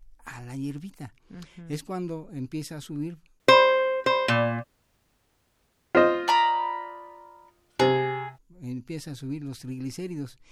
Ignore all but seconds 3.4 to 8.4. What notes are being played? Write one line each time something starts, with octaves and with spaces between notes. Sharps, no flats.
C5
C5
A#2
F4 C5 D#5
D5 A#5 B5
C3 G#4